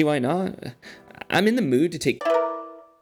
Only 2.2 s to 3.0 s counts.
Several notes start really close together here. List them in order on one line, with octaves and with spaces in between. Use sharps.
D5 E4 B4 A#4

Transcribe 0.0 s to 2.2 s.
why not. I'm in the mood to take